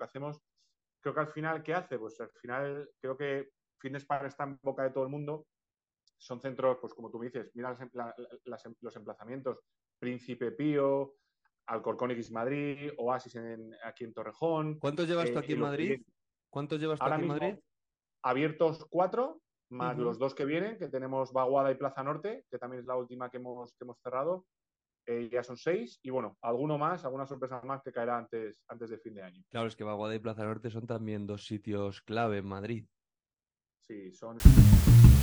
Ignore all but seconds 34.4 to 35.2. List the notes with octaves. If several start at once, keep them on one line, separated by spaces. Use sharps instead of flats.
C3
G#2
D#2
A#2
C#2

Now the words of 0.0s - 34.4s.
hacemos. Creo que al final, ¿qué hace? Pues al final creo que Fitness Park está en boca de todo el mundo. Son centros, pues como tú me dices, mira los emplazamientos, Príncipe Pío, Alcorcón X Madrid, Oasis aquí en Torrejón. ¿Cuántos llevas tú aquí en Madrid? ¿Cuántos llevas tú aquí en Madrid? Abiertos cuatro más los dos que vienen, que tenemos Vaguada y Plaza Norte, que también es la última que hemos, que hemos cerrado. Eh, ya son seis. Y bueno, alguno más, alguna sorpresa más que caerá antes, antes de fin de año. Claro, es que Vaguada y Plaza Norte son también dos sitios clave en Madrid. Sí, son,